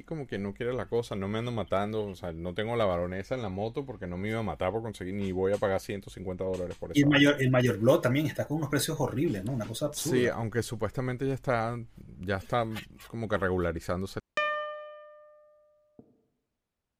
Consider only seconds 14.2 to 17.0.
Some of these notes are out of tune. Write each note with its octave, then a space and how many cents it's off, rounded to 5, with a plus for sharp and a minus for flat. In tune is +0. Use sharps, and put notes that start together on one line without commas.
D5 +35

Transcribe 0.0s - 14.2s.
como que no quiere la cosa, no me ando matando, o sea, no tengo la baronesa en la moto porque no me iba a matar por conseguir, ni voy a pagar 150 dólares por eso. Y el mayor, el mayor Blood también está con unos precios horribles, ¿no? Una cosa absurda. Sí, aunque supuestamente ya está, ya está como que regularizándose